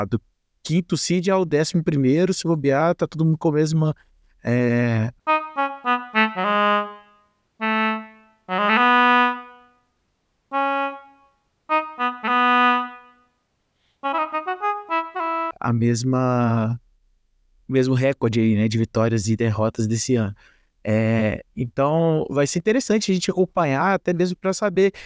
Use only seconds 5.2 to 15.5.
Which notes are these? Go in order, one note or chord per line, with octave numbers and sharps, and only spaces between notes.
D#4
C#4
B3
A3
F#3
G#3
A3
F#3
G#3
A3
B3
C#4
D#4
B3
A3
B3
C#4
E4
D#4
D#4
F#4
G#4
E4
F#4
E4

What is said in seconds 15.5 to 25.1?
a mesma, mesmo recorde aí, né? De vitórias e derrotas desse ano. É, então vai ser interessante a gente acompanhar, até mesmo para saber